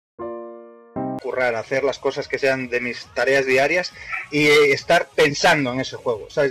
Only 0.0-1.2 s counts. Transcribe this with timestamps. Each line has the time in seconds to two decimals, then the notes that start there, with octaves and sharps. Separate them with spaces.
0.19 A#3 F4 A#4 D5
0.96 C3 G3 C4 D#4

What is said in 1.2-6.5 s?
currar, a hacer las cosas que sean de mis tareas diarias y eh, estar pensando en ese juego, ¿sabes?